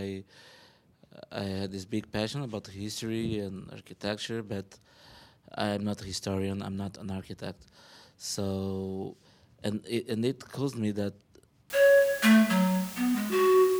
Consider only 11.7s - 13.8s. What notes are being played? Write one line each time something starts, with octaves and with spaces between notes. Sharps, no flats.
C#5
A3
F#3
B3
G#3
F#4